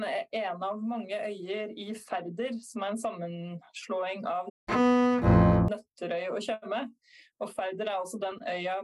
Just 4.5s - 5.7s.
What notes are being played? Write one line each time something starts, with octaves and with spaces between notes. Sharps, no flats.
B3
A1 F2